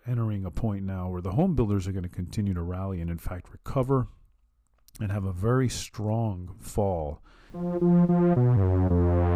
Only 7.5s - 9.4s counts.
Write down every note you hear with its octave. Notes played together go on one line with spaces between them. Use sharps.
F3
F3
F3
B2
G2
F#2
F2